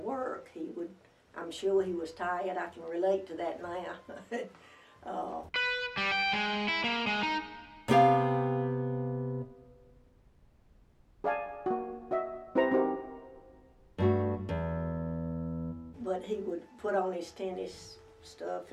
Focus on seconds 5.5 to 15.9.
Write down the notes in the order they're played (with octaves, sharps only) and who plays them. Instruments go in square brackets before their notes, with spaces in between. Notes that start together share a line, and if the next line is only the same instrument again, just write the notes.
[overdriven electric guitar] B4
G3
G5
G#3
E4
A#3
G#3
D#4
[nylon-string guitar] C3 B3 G4 F5
[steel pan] G#4 D5 F5 G#5 A5
A#3 F#4
F#4 D#5 E5
C4 E4 G4 B4 C5 A#5
C4 D#4 F#4 G4 A#4
[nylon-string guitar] G2 A3 F#4
E2